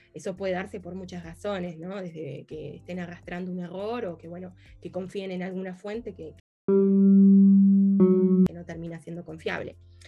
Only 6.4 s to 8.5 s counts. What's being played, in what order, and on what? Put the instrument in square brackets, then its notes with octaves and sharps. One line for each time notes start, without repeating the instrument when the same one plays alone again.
[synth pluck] G3
F#3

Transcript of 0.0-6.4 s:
Eso puede darse por muchas razones, ¿no? Desde que estén arrastrando un error o que, bueno, que confíen en alguna fuente que,